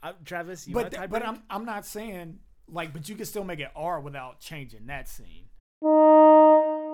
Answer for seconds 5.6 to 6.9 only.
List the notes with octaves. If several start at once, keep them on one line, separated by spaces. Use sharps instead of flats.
D#4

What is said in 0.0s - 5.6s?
Uh, Travis, you but th- but I'm I'm not saying like, but you can still make it R without changing that scene.